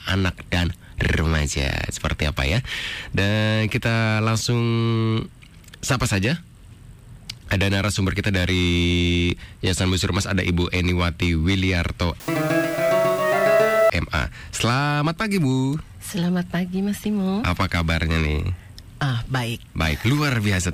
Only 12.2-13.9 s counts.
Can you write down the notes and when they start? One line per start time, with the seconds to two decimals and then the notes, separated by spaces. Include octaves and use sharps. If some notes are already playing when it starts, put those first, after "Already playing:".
12.28 E3
12.36 D#3
12.50 E3
12.64 E3
12.73 D#5
12.77 F3 E5
12.91 F#3
13.04 F#3
13.18 F#3 D#5
13.32 G3 F5
13.38 E5
13.46 G#3
13.59 A3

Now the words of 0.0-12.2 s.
anak dan remaja. Seperti apa ya? Dan kita langsung sapa saja. Ada narasumber kita dari Yayasan Busur Mas ada Ibu Eniwati Wiliarto